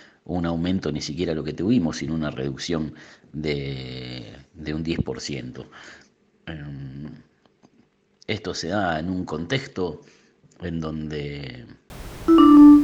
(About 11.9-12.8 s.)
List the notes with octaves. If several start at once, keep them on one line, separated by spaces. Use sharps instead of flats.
E4
D4
D4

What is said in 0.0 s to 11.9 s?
un aumento ni siquiera lo que tuvimos, sino una reducción de, un 10%. Em, esto se da en un contexto en donde